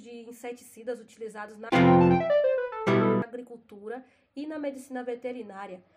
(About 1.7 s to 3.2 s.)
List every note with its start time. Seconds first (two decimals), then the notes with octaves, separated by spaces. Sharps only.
1.72 F2 C3 F3 B3 F4 G5
1.87 G5
2.01 A5
2.11 G5
2.20 E5
2.30 D5
2.44 C5
2.58 B4
2.72 A4
2.87 B1 B2 G3 B3 E4 G4
3.01 A4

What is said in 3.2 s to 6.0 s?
agricultura e na medicina veterinária,